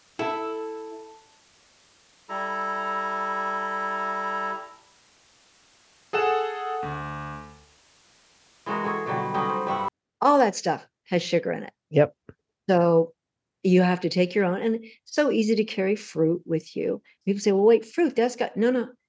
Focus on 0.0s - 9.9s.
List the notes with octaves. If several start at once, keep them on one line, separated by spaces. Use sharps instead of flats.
E4 A4
G3 E4 A4 A#5
G#4 A4 F#5 E7
D2
E3 G#3 F#4 A#4
G#4 A4 C#5
B2 D3 F#3 G3
F#3 G3 C#4 D#4
C5
G2 G3 E5 F#5